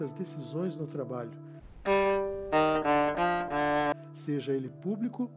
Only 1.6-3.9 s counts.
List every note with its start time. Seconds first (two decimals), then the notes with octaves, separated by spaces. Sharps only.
1.86 G3
2.52 D#3
2.85 D3
3.18 F3
3.51 D3